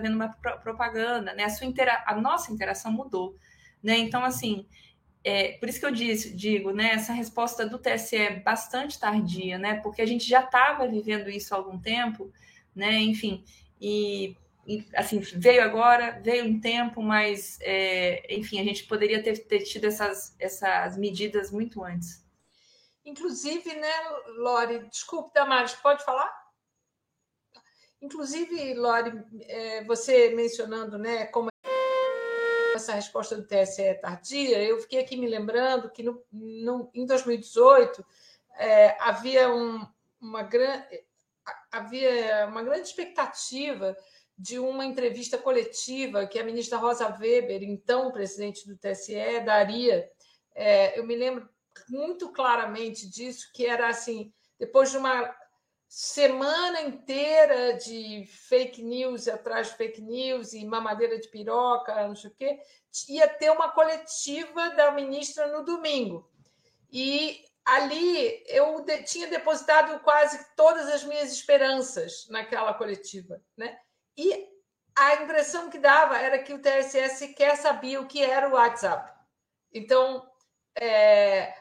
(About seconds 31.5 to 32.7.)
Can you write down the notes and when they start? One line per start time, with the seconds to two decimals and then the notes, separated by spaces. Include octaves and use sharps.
31.66 C5
32.07 A#4